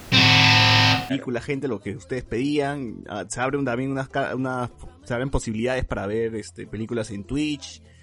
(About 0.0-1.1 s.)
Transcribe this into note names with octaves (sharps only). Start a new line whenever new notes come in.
C4 F#4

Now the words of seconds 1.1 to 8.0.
película, gente, lo que ustedes pedían. Ah, se abren también unas, unas, se abren posibilidades para ver este, películas en Twitch.